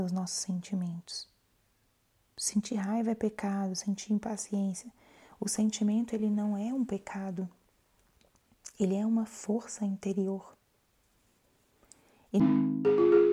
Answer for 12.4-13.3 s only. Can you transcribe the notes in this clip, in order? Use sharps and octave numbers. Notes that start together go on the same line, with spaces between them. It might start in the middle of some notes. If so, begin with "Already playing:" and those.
Already playing: D#3 G#3 C4 D#4
G#4
F4
G#4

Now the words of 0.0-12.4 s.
os nossos sentimentos. Sentir raiva é pecado, sentir impaciência. O sentimento ele não é um pecado. Ele é uma força interior. E